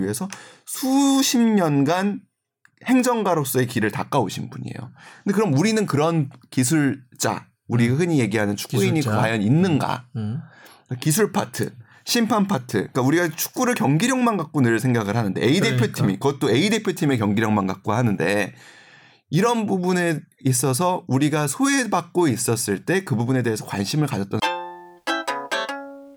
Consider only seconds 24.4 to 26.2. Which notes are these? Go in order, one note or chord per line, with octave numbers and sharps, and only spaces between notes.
F3 G5 A5 C6
C#4 E4 E5 G5
C#3 B3
G3 A3 C4 C#5
C#4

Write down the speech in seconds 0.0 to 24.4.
위해서 수십 년간 행정가로서의 길을 닦아오신 분이에요. 근데 그럼 우리는 그런 기술자, 우리 흔히 얘기하는 축구인이 기술자. 과연 있는가? 음. 기술 파트, 심판 파트. 그러니까 우리가 축구를 경기력만 갖고 늘 생각을 하는데 A 그러니까. 대표팀이 그것도 A 대표팀의 경기력만 갖고 하는데 이런 부분에 있어서 우리가 소외받고 있었을 때그 부분에 대해서 관심을 가졌던